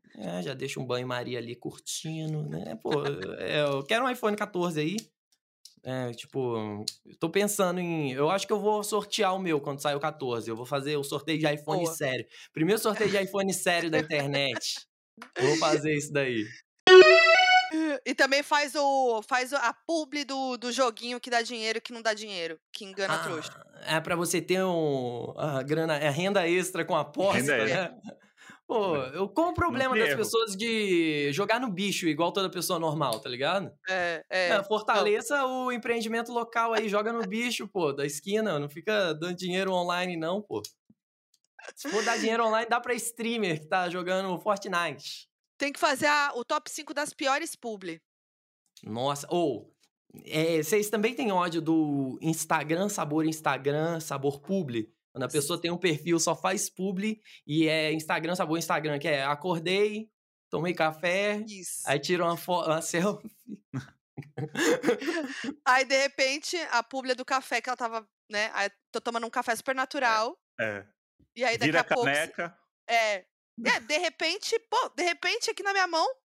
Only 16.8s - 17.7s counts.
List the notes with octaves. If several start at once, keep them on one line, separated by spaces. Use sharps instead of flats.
F#4
D#5
E5
F#5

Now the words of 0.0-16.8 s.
É, já deixa um banho-maria ali curtindo, né? Pô, é, eu quero um iPhone 14 aí. É, tipo, tô pensando em. Eu acho que eu vou sortear o meu quando sair o 14. Eu vou fazer o sorteio de iPhone Boa. sério. Primeiro sorteio de iPhone sério da internet. Vou fazer isso daí.